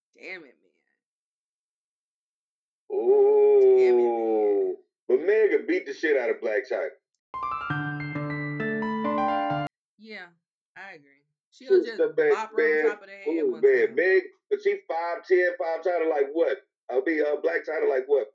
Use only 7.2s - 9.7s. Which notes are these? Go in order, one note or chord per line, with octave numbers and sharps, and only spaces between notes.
C6
D6
E6
F6
D3 G6
C7
D3
B6
A3 A6
B5
D4 C6
G5
F5
D3 F5